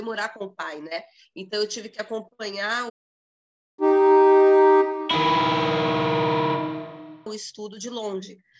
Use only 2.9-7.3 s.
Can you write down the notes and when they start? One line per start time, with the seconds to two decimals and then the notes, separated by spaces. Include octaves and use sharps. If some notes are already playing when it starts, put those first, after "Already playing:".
3.81 D#4 G4
5.11 D#3 E4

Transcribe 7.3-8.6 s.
o estudo de longe